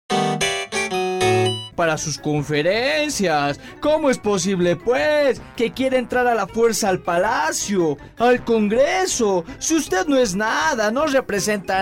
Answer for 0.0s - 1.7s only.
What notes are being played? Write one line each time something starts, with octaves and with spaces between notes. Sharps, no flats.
D#3 G3 A3 B3
G4 B4 C#5 D5 E5 F5
A3 C#4 G4 G5
F#3 D#6
A2 F#3 A4 E5 A#5 D#6
B5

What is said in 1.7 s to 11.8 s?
para sus conferencias. ¿Cómo es posible pues, que quiere entrar a la fuerza al palacio, al congreso? Si usted no es nada, no representa